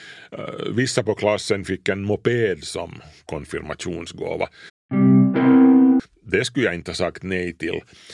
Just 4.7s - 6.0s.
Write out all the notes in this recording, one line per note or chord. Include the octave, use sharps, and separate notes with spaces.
C3 G3
B3 C4 E4 A#4 D#5 G5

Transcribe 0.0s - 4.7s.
Eh, vissa på klassen fick en moped som konfirmationsgåva.